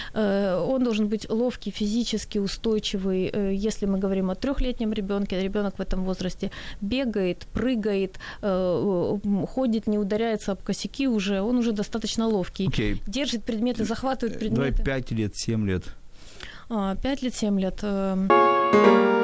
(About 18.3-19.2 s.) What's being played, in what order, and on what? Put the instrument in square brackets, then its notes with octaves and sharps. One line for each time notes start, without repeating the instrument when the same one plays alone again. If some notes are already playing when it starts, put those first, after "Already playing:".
Already playing: [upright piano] F4 G#4 [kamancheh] C#5
[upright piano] G#3
[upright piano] G3 A#3 [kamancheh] A#4